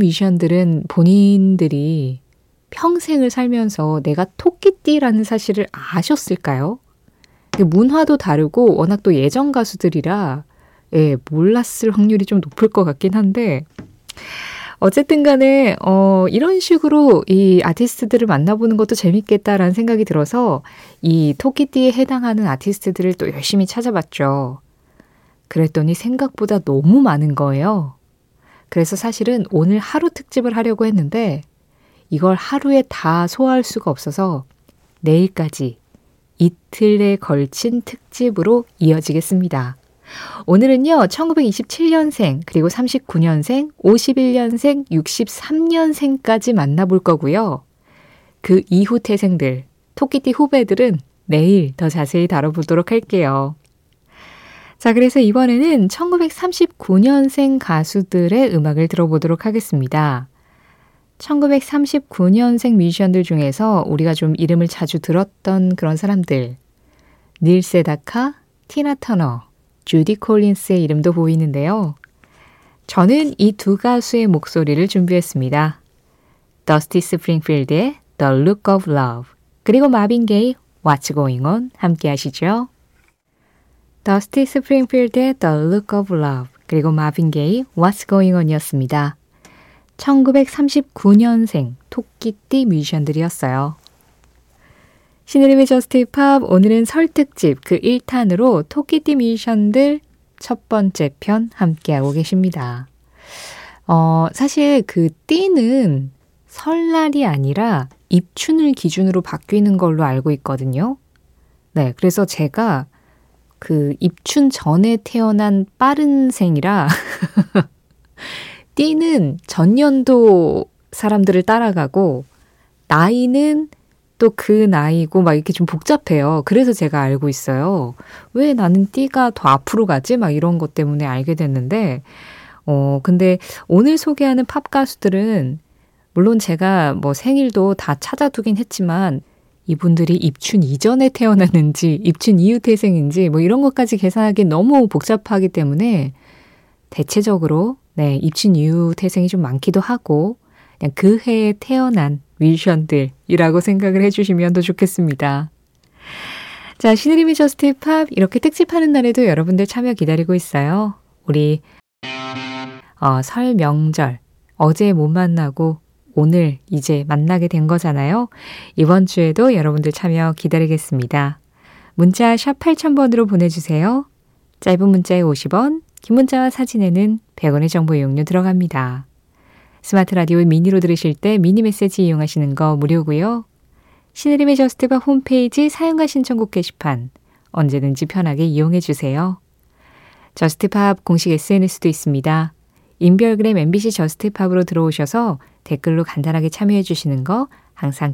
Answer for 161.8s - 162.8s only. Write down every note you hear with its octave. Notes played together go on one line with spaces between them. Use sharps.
C3
C3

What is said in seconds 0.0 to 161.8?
뮤지션들은 본인들이 평생을 살면서 내가 토끼띠라는 사실을 아셨을까요? 문화도 다르고 워낙 또 예전 가수들이라 예, 몰랐을 확률이 좀 높을 것 같긴 한데 어쨌든 간에 어 이런 식으로 이 아티스트들을 만나보는 것도 재밌겠다라는 생각이 들어서 이 토끼띠에 해당하는 아티스트들을 또 열심히 찾아봤죠. 그랬더니 생각보다 너무 많은 거예요. 그래서 사실은 오늘 하루 특집을 하려고 했는데 이걸 하루에 다 소화할 수가 없어서 내일까지 이틀에 걸친 특집으로 이어지겠습니다. 오늘은요, 1927년생, 그리고 39년생, 51년생, 63년생까지 만나볼 거고요. 그 이후 태생들, 토끼띠 후배들은 내일 더 자세히 다뤄보도록 할게요. 자, 그래서 이번에는 1939년생 가수들의 음악을 들어보도록 하겠습니다. 1939년생 뮤지션들 중에서 우리가 좀 이름을 자주 들었던 그런 사람들. 닐 세다카, 티나 터너, 주디 콜린스의 이름도 보이는데요. 저는 이두 가수의 목소리를 준비했습니다. 더스티 스프링필드의 The Look of Love 그리고 마빈 게이 What's Going On 함께 하시죠. 더스티 스프링필드의 The Look of Love 그리고 마빈 게이 What's Going On이었습니다. 1939년생 토끼띠 뮤지션들이었어요. 신의림의 저스트 팝 오늘은 설 특집 그 1탄으로 토끼띠 뮤지션들 첫 번째 편 함께하고 계십니다. 어, 사실 그 띠는 설날이 아니라 입춘을 기준으로 바뀌는 걸로 알고 있거든요. 네, 그래서 제가 그 입춘 전에 태어난 빠른 생이라 띠는 전년도 사람들을 따라가고 나이는 또그 나이고 막 이렇게 좀 복잡해요. 그래서 제가 알고 있어요. 왜 나는 띠가 더 앞으로 가지? 막 이런 것 때문에 알게 됐는데 어 근데 오늘 소개하는 팝 가수들은 물론 제가 뭐 생일도 다 찾아두긴 했지만 이분들이 입춘 이전에 태어났는지 입춘 이후 태생인지 뭐 이런 것까지 계산하기 너무 복잡하기 때문에 대체적으로 네, 입춘 이후 태생이 좀 많기도 하고 그냥 그 해에 태어난 뮤지션들이라고 생각을 해주시면 더 좋겠습니다. 자, 신혜림의 Just Pop 이렇게 특집하는 날에도 여러분들 참여 기다리고 있어요. 우리